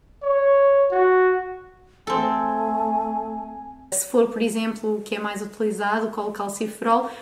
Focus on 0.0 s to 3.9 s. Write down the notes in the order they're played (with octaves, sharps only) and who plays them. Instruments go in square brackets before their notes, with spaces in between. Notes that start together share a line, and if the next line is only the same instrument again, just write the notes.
[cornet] C#5
F#4
[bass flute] A3 [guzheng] C4 A4 [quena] G#5